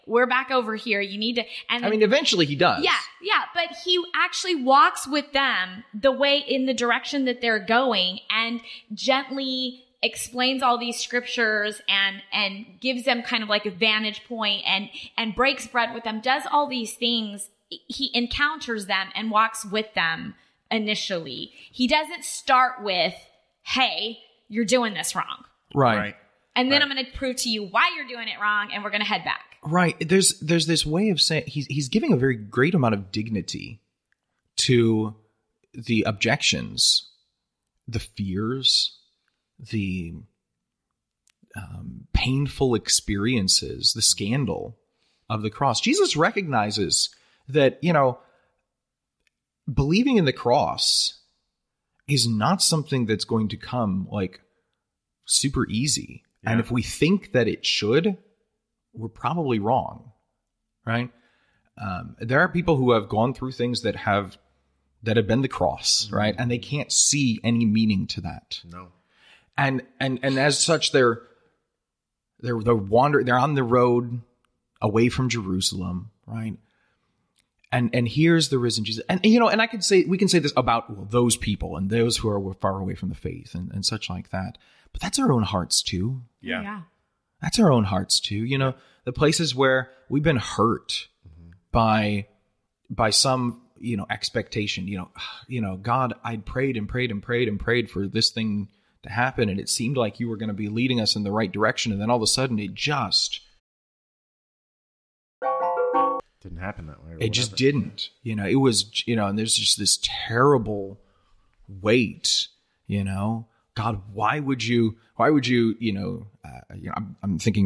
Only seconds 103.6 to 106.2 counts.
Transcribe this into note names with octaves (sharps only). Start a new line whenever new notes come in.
C5 C#5 E5 G5 G#5 C#6
C5 F5 A5 B5 C6
G#4 B4
C#4 E4 C5 G5 C6 C#6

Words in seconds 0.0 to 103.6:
We're back over here. You need to." And i mean eventually he does yeah, yeah, but he actually walks with them the way in the direction that they're going and gently explains all these scriptures and and gives them kind of like a vantage point and and breaks bread with them does all these things he encounters them and walks with them initially he doesn't start with hey you're doing this wrong right Right. and then Right. i'm going to prove to you why you're doing it wrong and we're going to head back Right. There's there's this way of saying he's he's giving a very great amount of dignity to the objections, the fears, the um, painful experiences, the scandal of the cross. Jesus recognizes that, you know, believing in the cross is not something that's going to come like super easy. And if we think that it should, we're probably wrong, right? Um, there are people who have gone through things that have that have been the cross, right? And they can't see any meaning to that No. And and and as such they're they're they're wandering they're on the road away from Jerusalem right? And and here's the risen Jesus. And you know and I could say we can say this about well, those people and those who are far away from the faith and, and such like that. But that's our own hearts too. Yeah. Yeah. that's our own hearts too. You know the places where we've been hurt by by some you know expectation you know you know god i'd prayed and prayed and prayed and prayed for this thing to happen and it seemed like you were going to be leading us in the right direction and then all of a sudden it just